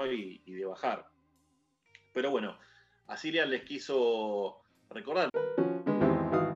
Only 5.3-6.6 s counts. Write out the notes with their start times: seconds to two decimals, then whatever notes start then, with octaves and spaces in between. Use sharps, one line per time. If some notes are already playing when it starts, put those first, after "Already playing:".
5.34 A#4 B4
5.57 F3 C#4 F#4
5.86 D3 G#3 B3
6.01 G#1 E2 G#3 C4 E4 G4
6.32 G#1 E3 F#4 F5 D#6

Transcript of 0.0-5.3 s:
y, y de bajar. Pero bueno, así les quiso recordar,